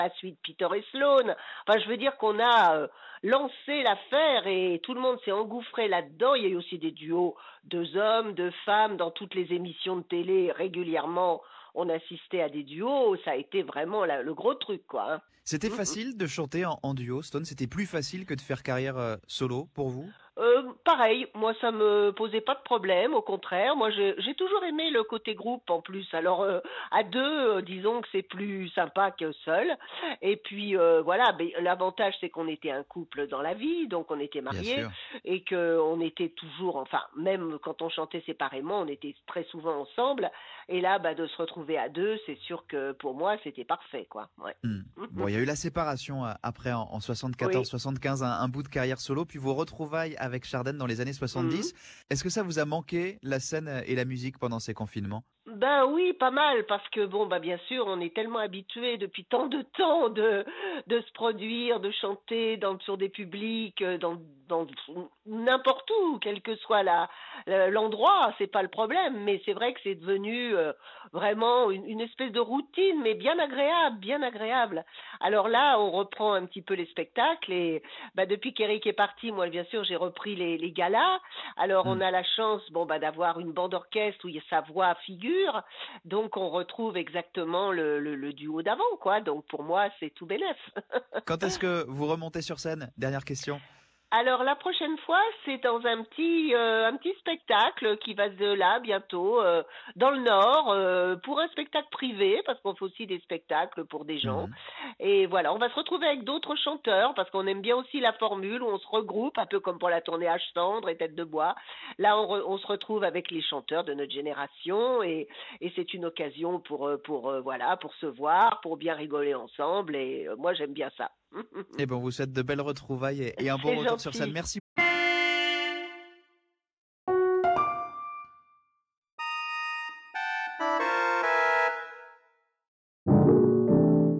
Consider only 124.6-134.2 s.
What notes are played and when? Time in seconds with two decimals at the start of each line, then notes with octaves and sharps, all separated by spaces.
124.78 D4 F4
127.08 F#4
127.44 F5
127.56 D6
129.19 A#5 D#6
130.15 F#5 G5 A5
130.60 D4 E4 B5
130.79 F4 A#4 C5 A5 C#6
131.23 A#4 B4 E5 G#5
133.06 F1 A#1 G#2 D3
133.25 A#2 F#4 G#4 A#4
133.68 C3 E3 A3 D4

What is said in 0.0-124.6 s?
la suite Peter et Sloan. Enfin, je veux dire qu'on a euh, lancé l'affaire et tout le monde s'est engouffré là-dedans. Il y a eu aussi des duos, deux hommes, deux femmes, dans toutes les émissions de télé régulièrement. On assistait à des duos, ça a été vraiment la- le gros truc, quoi. hein. C'était facile de chanter en, en duo, Stone? C'était plus facile que de faire carrière euh, solo pour vous? Euh, pareil, moi ça me posait pas de problème, au contraire. Moi j'ai toujours aimé le côté groupe en plus. Alors euh, à deux, euh, disons que c'est plus sympa que seul. Et puis euh, voilà, l'avantage c'est qu'on était un couple dans la vie, donc on était mariés et que on était toujours, enfin même quand on chantait séparément, on était très souvent ensemble. Et là, bah, de se retrouver à deux, c'est sûr que pour moi c'était parfait, quoi. Ouais. Hmm. Bon, il y a eu la séparation après en, en 74-75, un, un bout de carrière solo, puis vos retrouvailles avec Chardin dans les années 70. Mhm. Est-ce que ça vous a manqué la scène et la musique pendant ces confinements? Ben Ben oui, pas mal, parce que bon, bah bien sûr, on est tellement habitué depuis tant de temps de de se produire, de chanter dans sur des publics, euh, dans dans n'importe où, quel que soit la l'endroit, c'est pas le problème. Mais c'est vrai que c'est devenu euh, vraiment une, une espèce de routine, mais bien agréable, bien agréable. Alors là, on reprend un petit peu les spectacles et bah depuis qu'Eric est parti, moi bien sûr, j'ai repris les les galas. Alors on Mm. a la chance, bon bah d'avoir une bande orchestre où il y a sa voix figure. Donc on retrouve exactement le, duo d'avant, quoi. Donc pour moi, c'est tout bénef. Quand est-ce que vous remontez sur scène? Dernière question. Alors la prochaine fois, c'est dans un petit euh, un petit spectacle qui va de là bientôt euh, dans le Nord euh, pour un spectacle privé parce qu'on fait aussi des spectacles pour des gens. Mhm. Et voilà, on va se retrouver avec d'autres chanteurs parce qu'on aime bien aussi la formule où on se regroupe un peu comme pour la tournée H Cendre et Tête de Bois. Là, on, re- on se retrouve avec les chanteurs de notre génération et, et c'est une occasion pour euh, pour euh, voilà pour se voir, pour bien rigoler ensemble et euh, moi j'aime bien ça. Et bon, vous souhaite de belles retrouvailles et, et un bon retour sur scène. Merci